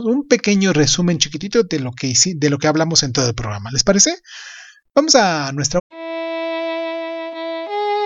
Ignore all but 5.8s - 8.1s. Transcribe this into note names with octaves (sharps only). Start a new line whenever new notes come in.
E4
E4
G#4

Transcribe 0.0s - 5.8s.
un pequeño resumen chiquitito de lo que de lo que hablamos en todo el programa. ¿Les parece? Vamos a nuestra